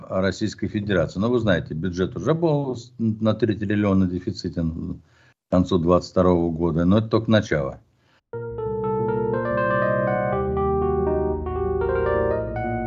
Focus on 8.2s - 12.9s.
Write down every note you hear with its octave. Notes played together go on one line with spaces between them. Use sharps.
A#2 A#4
C2
A4
C2
C2 A4
A#2
A#4
A#2
A#2 C5
C2 D5
C5
C2 D5
C2 D#5
C2
F#5
C2
D#2 G4
D#2
G4
D#2
D#2 F#4
F#3
D#4
D#2
A1
A2 F#4
G4
F#3
A1 A#4
C5
A2 A#4
D5
A2
A#1 D#5
A#2
F#5
A#2